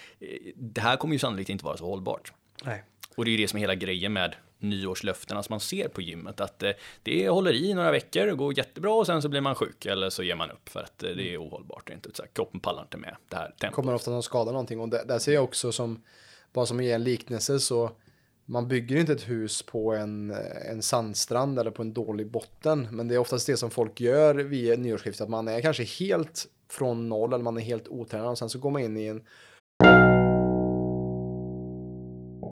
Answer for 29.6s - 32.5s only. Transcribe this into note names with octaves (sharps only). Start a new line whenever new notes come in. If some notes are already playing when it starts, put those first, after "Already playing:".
B1 F5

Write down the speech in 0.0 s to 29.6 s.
Eh, det här kommer ju sannolikt inte vara så hållbart. Nej. Och det är ju det som är hela grejen med nyårslöftena som man ser på gymmet. Att eh, det håller i några veckor och går jättebra och sen så blir man sjuk eller så ger man upp för att eh, det är ohållbart. Inte så här, kroppen pallar inte med det här tempot. kommer ofta någon skada någonting och där ser jag också som, bara som att en liknelse så man bygger inte ett hus på en, en sandstrand eller på en dålig botten. Men det är oftast det som folk gör vid nyårsskiftet. Att man är kanske helt från noll eller man är helt otränad och sen så går man in i en